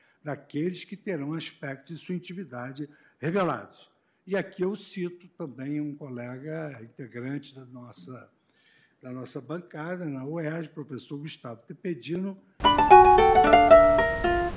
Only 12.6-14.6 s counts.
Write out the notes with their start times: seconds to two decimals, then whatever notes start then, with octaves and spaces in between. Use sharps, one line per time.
12.64 D4 B5
12.78 A5
12.90 F#4 G#5
13.05 G#5
13.18 A4 G5
13.35 F#5
13.44 D4 E5
13.53 F5
13.70 A#4 E5
13.98 A#4
14.24 F4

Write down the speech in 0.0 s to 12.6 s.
daqueles que terão aspectos de sua intimidade revelados. E aqui eu cito também um colega integrante da nossa da nossa bancada, na UERJ, professor Gustavo Tepedino,